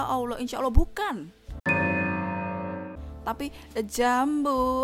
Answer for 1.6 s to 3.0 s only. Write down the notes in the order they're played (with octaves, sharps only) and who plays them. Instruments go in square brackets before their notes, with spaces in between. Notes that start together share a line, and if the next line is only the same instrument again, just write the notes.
[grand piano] G#1 F#2 [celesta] A6 D#7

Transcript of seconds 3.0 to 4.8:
Tapi jambu